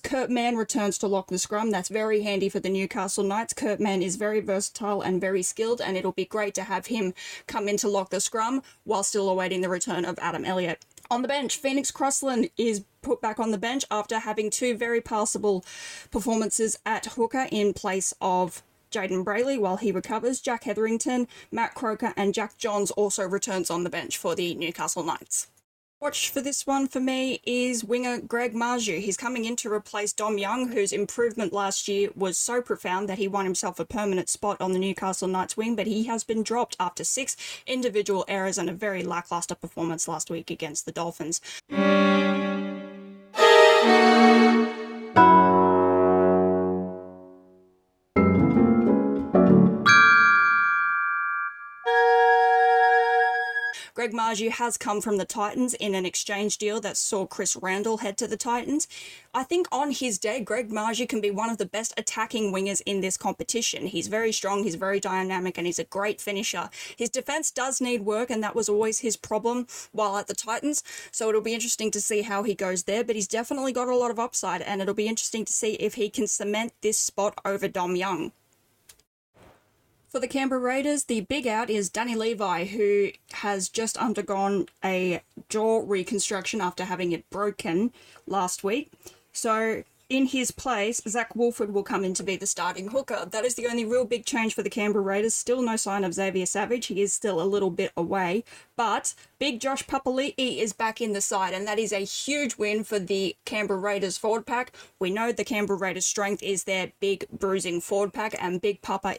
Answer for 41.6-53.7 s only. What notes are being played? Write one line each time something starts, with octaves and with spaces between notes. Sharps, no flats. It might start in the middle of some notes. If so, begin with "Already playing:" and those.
G3 C#4 D4
G4 G#4 A#4 D#5 E5 A5
A#3 D#4 F#4 A4
F#2 F#3 E4 F#5
F#2 G#3 G4 B4 E6 C7
C#3 E3 A3 B3
A3 A#3 C4 F4 A4
G#3 C#4 B4
F#3 A#3 C#4 F#4 D5 E5
A2 D3 F#3 A3 E4
D6 F6 G6 G#6 D7
A#4 F#5 G#6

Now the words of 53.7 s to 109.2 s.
Greg Marzhew has come from the Titans in an exchange deal that saw Chris Randall head to the Titans. I think on his day, Greg Marzhew can be one of the best attacking wingers in this competition. He's very strong, he's very dynamic, and he's a great finisher. His defense does need work, and that was always his problem while at the Titans. So it'll be interesting to see how he goes there, but he's definitely got a lot of upside, and it'll be interesting to see if he can cement this spot over Dom Young. For the Canberra Raiders, the big out is Danny Levi, who has just undergone a jaw reconstruction after having it broken last week. So in his place, Zach Woolford will come in to be the starting hooker. That is the only real big change for the Canberra Raiders. Still no sign of Xavier Savage. He is still a little bit away. But big Josh Papali'i is back in the side, and that is a huge win for the Canberra Raiders forward pack. We know the Canberra Raiders' strength is their big bruising forward pack, and Big Papa